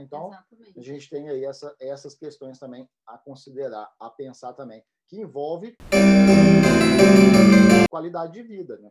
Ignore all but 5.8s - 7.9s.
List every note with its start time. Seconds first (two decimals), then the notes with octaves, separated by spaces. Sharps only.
5.92 C2 C3 G3 D5
6.28 E2 C3 G3
6.63 D2 C3 E3 C5
6.81 E5
6.99 D2 C3 G3 D5
7.16 D5
7.34 A2 G3 D5
7.52 C5
7.70 D3 F3 D5